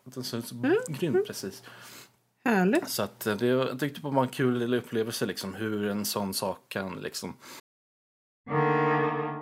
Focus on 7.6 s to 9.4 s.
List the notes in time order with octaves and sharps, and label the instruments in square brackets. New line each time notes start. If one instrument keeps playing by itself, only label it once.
[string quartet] D3 D#3 A3 A#3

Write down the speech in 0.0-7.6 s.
Den ser ut så grymt precis. Härligt. Så att eh, det, jag tyckte det var en kul liten upplevelse liksom hur en sån sak kan liksom